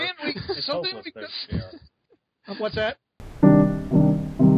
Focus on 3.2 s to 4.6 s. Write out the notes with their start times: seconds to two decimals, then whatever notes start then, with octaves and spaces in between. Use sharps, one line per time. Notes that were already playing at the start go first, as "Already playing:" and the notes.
3.42 C3 D#3 G3 D4
3.91 C3 D#3 G3 D4
4.39 C3 D#3 G3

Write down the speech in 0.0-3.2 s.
then we, It's so then hopeless we, there, JR. what's that?